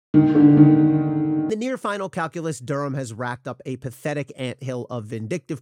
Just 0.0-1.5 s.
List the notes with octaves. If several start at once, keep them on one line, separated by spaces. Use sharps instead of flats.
D#3
D3
D#3